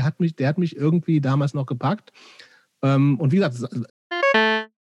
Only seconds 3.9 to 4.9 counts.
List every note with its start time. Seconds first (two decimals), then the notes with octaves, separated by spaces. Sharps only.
4.11 F4
4.22 C#5
4.34 A3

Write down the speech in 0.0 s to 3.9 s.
hat mich, der hat mich irgendwie damals noch gepackt. Ähm, und wie gesagt,